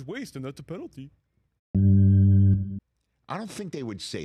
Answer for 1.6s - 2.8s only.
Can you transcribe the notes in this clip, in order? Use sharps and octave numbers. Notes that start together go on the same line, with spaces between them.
G2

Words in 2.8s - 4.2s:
I don't think they would say